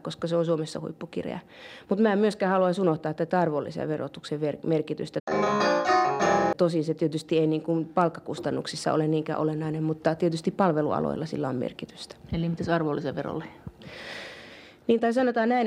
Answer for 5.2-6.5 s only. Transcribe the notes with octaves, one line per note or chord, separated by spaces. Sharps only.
D#2 G#2
C#3 G#3
F3 A#3 D4 G#5 D6
D#4 F4 F#4 F5 F#5
C#3
C2 F2 A#2 E3 D5 F5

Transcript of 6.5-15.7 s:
Tosin se tietysti ei niin kuin palkkakustannuksissa ole niinkään olennainen, mutta tietysti palvelualoilla sillä on merkitystä. Eli mitäs arvonlisäverolle? Niin tai sanotaan näin,